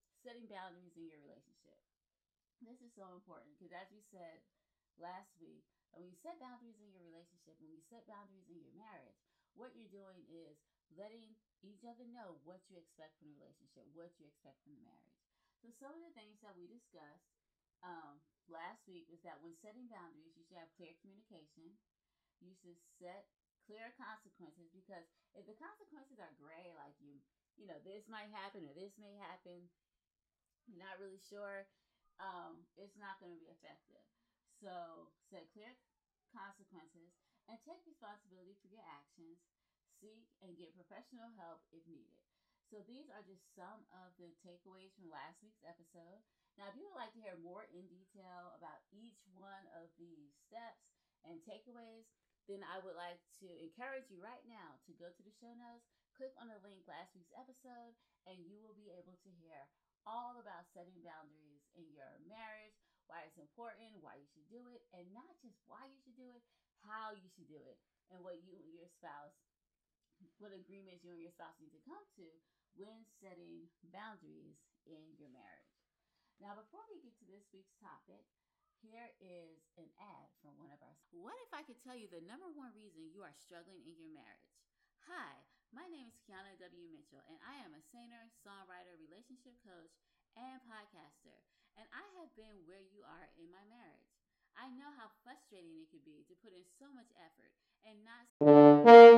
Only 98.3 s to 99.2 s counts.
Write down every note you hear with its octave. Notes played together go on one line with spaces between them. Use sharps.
D3
A#3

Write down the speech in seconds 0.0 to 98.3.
setting boundaries in your relationship. This is so important because, as we said last week, when you set boundaries in your relationship, when you set boundaries in your marriage, what you're doing is letting each other know what you expect from the relationship, what you expect from the marriage. So, some of the things that we discussed um, last week was that when setting boundaries, you should have clear communication. You should set clear consequences because if the consequences are gray, like you, you know, this might happen or this may happen, you're not really sure um, it's not going to be effective. So set clear consequences and take responsibility for your actions. Seek and get professional help if needed. So these are just some of the takeaways from last week's episode. Now, if you would like to hear more in detail about each one of these steps and takeaways, then I would like to encourage you right now to go to the show notes, click on the link last week's episode, and you will be able to hear all about setting boundaries in your marriage, why it's important, why you should do it, and not just why you should do it, how you should do it, and what you and your spouse, what agreements you and your spouse need to come to when setting boundaries in your marriage. Now, before we get to this week's topic, here is an ad from one of our. What if I could tell you the number one reason you are struggling in your marriage? Hi, my name is Kiana W. Mitchell, and I am a singer, songwriter, relationship coach, and podcaster. And I have been where you are in my marriage. I know how frustrating it could be to put in so much effort and not